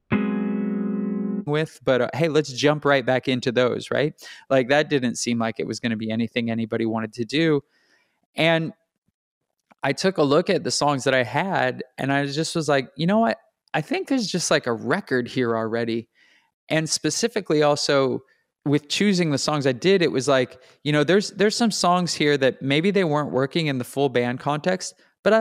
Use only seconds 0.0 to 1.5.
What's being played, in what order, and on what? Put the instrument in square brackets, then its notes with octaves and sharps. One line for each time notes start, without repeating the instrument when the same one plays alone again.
[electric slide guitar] F#3 G#3 B3 C4 G#4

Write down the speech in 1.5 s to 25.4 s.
with? But uh, hey, let's jump right back into those, right? Like that didn't seem like it was going to be anything anybody wanted to do. And I took a look at the songs that I had and I just was like, you know what? I think there's just like a record here already. And specifically also, with choosing the songs I did, it was like, you know, there's there's some songs here that maybe they weren't working in the full band context, but I